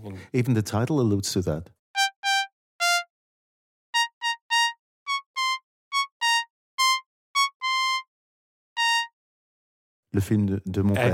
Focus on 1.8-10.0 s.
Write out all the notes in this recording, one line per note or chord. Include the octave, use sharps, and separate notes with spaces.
G5
G5
F5
A#5
A#5
A#5
C#6
C6
C#6
A#5
C6
C#6
C6
A#5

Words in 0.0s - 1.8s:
You know, Even the title alludes to that.